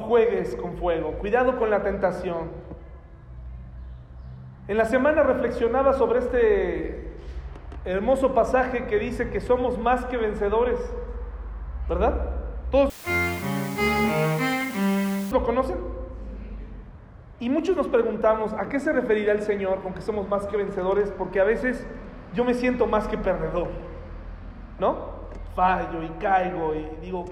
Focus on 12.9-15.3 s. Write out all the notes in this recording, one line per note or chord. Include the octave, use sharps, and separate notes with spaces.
F2 F4
C#3 G3
D2 G#4
D#3
C4
G3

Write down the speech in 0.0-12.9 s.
juegues con fuego, cuidado con la tentación. En la semana reflexionaba sobre este hermoso pasaje que dice que somos más que vencedores, ¿verdad? ¿Todos